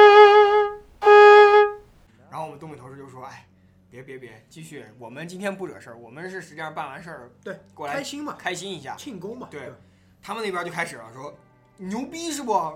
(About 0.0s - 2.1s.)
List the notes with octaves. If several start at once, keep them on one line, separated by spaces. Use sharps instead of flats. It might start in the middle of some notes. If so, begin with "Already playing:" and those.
Already playing: G#4
G#4